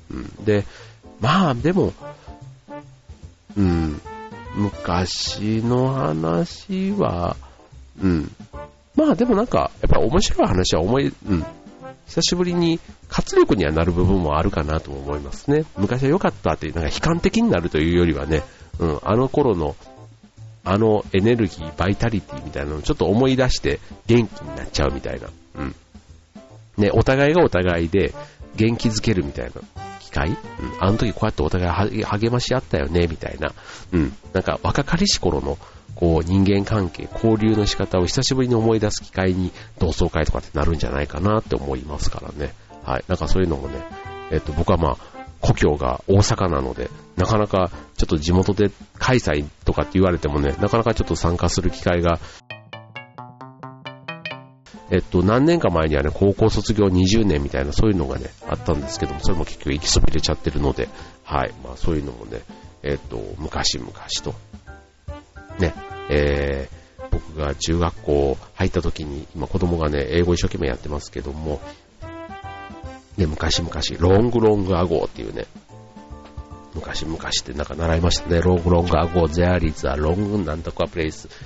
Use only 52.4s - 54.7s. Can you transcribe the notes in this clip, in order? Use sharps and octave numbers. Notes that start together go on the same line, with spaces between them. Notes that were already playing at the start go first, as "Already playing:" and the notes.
Already playing: B2
A2 D#5
A2 D5
B2 C#5
B2
C3
C3
C3 D5
E3 D#5
D#5
C3 D5